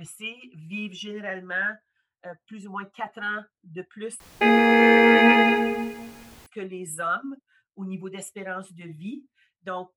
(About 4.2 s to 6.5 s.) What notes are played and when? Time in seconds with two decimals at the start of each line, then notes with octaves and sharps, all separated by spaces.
4.42 A#3 G#4